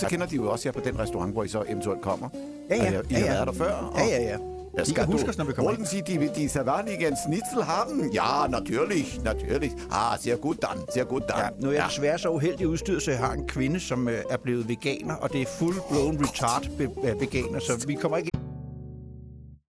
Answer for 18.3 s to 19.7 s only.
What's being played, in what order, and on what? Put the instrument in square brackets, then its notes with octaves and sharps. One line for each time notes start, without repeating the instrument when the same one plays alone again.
[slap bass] D2 B2 D3 F#3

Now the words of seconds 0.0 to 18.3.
Så kender de jo også jer på den restaurant, hvor I så eventuelt kommer. Ja, ja. Og I, I ja, har ja. været der før. Og, Ja, ja, ja. Ja, når vi kommer Wollen Sie die, die Savanigen Schnitzel haben? Ja, natürlich, natürlich. Ah, sehr gut dann, sehr gut dann. Ja, nu er jeg desværre så uheldig udstyret, så jeg har en kvinde, som øh, er blevet veganer, og det er full-blown retard be- øh, veganer, så vi kommer ikke